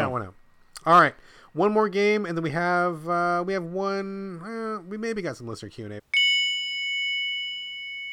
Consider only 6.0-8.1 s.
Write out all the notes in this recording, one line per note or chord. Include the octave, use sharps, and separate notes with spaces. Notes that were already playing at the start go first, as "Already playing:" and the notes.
C#7 F#7